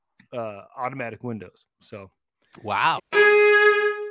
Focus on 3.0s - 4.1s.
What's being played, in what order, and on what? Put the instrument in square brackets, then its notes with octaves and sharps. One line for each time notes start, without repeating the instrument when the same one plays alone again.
[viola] G#4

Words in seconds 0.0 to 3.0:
uh, automatic windows. So Wow.